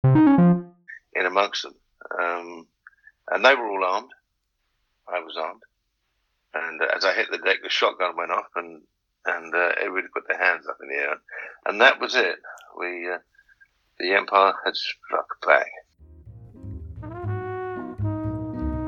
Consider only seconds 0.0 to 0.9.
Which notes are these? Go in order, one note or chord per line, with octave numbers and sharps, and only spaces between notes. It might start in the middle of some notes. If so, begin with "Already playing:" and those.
C3
D#4
C#4
F3